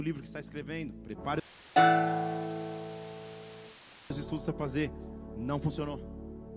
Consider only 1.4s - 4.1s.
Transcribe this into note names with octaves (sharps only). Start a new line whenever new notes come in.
A2 E3 A3 D5 F#5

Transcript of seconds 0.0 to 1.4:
livro que está escrevendo. Prepare